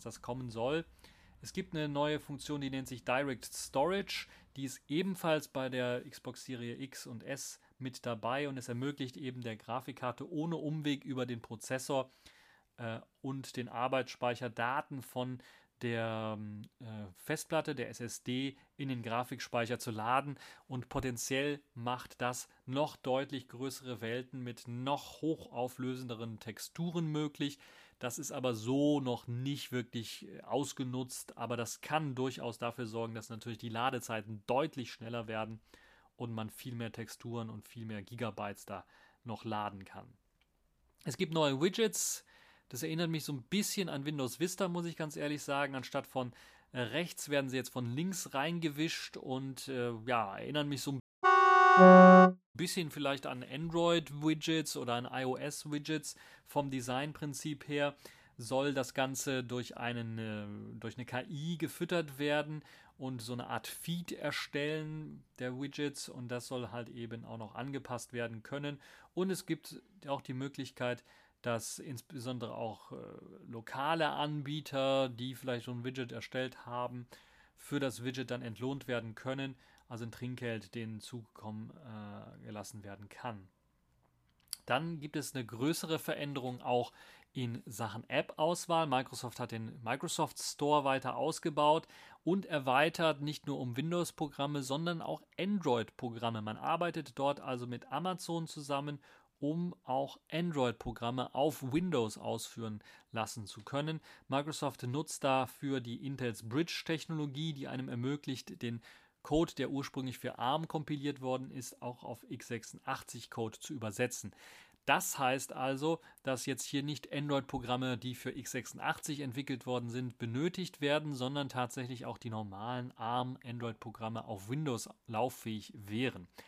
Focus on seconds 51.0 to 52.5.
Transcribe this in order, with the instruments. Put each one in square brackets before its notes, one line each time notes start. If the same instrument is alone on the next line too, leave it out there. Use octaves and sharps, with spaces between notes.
[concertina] F#4 G4 F#5
[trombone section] F#3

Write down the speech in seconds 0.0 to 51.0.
das kommen soll. Es gibt eine neue Funktion, die nennt sich Direct Storage. Die ist ebenfalls bei der Xbox Serie X und S mit dabei und es ermöglicht eben der Grafikkarte ohne Umweg über den Prozessor äh, und den Arbeitsspeicher Daten von der äh, Festplatte, der SSD, in den Grafikspeicher zu laden und potenziell macht das noch deutlich größere Welten mit noch hochauflösenderen Texturen möglich. Das ist aber so noch nicht wirklich äh, ausgenutzt, aber das kann durchaus dafür sorgen, dass natürlich die Ladezeiten deutlich schneller werden und man viel mehr Texturen und viel mehr Gigabytes da noch laden kann. Es gibt neue Widgets. Das erinnert mich so ein bisschen an Windows Vista, muss ich ganz ehrlich sagen. Anstatt von äh, rechts werden sie jetzt von links reingewischt und äh, ja, erinnern mich so ein